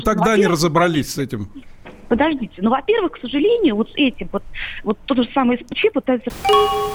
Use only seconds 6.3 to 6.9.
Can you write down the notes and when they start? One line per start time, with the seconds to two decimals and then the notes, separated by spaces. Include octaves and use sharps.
6.45 G5
6.49 G#4
6.53 C#6